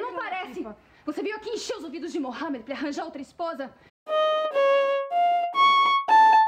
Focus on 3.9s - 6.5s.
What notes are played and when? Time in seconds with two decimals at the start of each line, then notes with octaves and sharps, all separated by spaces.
4.09 D#5
4.53 C#5
5.12 F5
5.55 C#6
6.09 A5